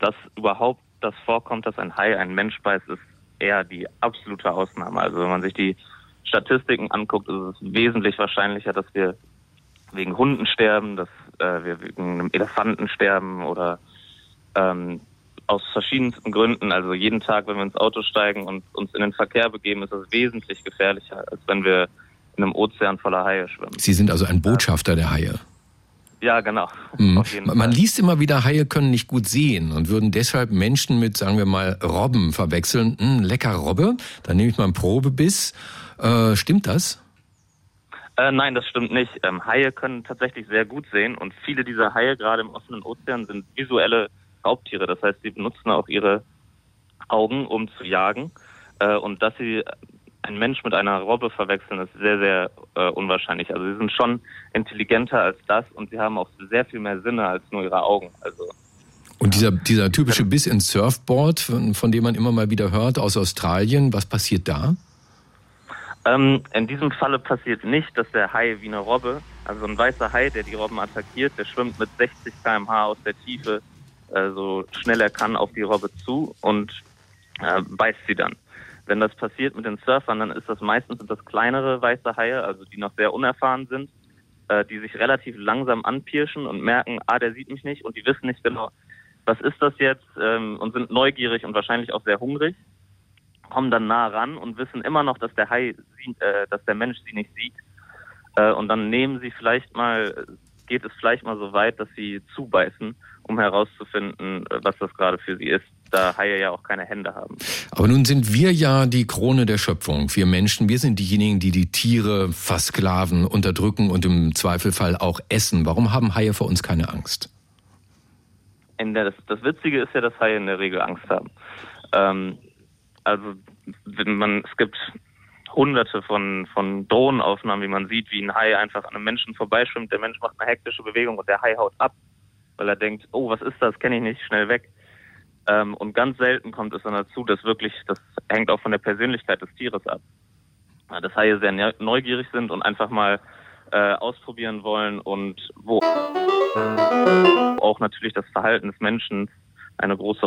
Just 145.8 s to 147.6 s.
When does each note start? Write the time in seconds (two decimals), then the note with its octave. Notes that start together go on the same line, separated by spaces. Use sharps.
145.82 E4
145.95 D4
146.15 F#4
146.28 G4
146.40 C#5
146.55 A2
146.77 E4
146.90 B3
147.06 F#3
147.24 F4
147.36 B3